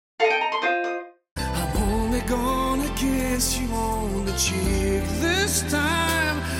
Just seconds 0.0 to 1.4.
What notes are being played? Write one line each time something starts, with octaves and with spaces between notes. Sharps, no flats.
A4 D#5 F5
G5
A#5
C6
F4 C5 D#5 D#6
D#6